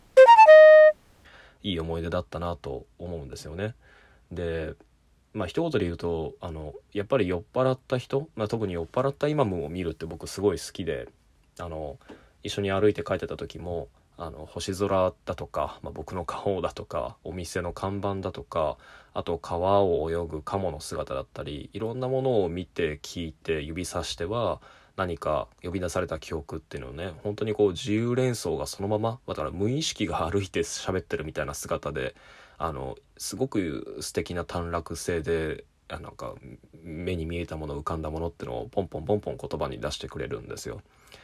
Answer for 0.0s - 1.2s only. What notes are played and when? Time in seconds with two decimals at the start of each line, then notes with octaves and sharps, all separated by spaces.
0.17 C5
0.27 A#5
0.37 A5
0.47 D#5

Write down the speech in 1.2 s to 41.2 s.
いい思い出だったなと思うんですよね。でまあ一言で言うとあのやっぱり酔っ払った人、まあ、特に酔っ払ったイマムを見るって僕すごい好きであの一緒に歩いて帰ってた時もあの星空だとか、まあ、僕の顔だとかお店の看板だとかあと川を泳ぐカモの姿だったりいろんなものを見て聞いて指さしては何か呼び出された記憶っていうのをね本当にこう自由連想がそのままだから無意識が歩いて喋ってるみたいな姿であのすごく素敵な短絡性であなんか目に見えたもの浮かんだものっていうのをポンポンポンポン言葉に出してくれるんですよ。